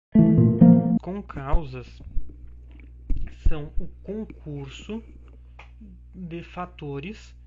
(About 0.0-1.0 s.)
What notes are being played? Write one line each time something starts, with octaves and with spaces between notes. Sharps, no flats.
E3 A3
A#2
F3 A#3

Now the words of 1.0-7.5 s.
concausas são o concurso de fatores,